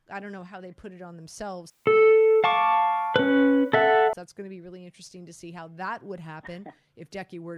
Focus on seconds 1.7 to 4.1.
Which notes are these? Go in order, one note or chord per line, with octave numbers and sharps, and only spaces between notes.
A4
F5 A5 C#6 D6
C#4 B4
A4 E5 F#5